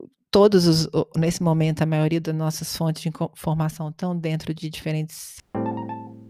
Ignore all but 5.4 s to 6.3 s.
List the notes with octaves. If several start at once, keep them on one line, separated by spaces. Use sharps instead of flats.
A2 G3 C4
A5
A#5
A5